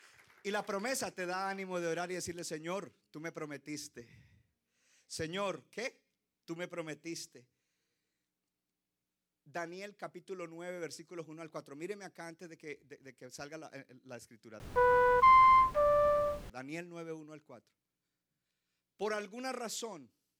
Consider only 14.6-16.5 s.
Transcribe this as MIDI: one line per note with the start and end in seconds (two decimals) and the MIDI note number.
14.76 15.19 71
15.22 15.66 84
15.76 16.35 74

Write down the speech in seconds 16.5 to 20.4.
Daniel 9, 1 al 4. Por alguna razón,